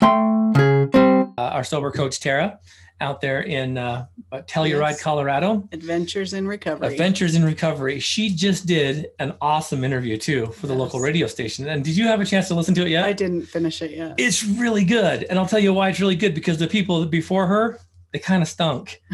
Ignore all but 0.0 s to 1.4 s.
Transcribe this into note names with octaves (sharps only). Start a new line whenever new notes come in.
A3 G5 C6
C#3 G#4
G3 C4